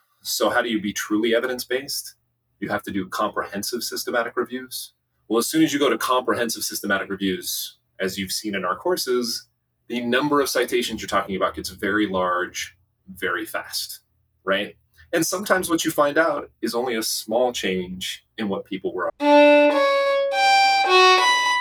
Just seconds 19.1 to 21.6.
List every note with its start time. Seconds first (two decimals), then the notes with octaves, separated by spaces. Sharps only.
19.22 D4
19.73 C#5
20.34 G5
20.87 F#4
21.21 B5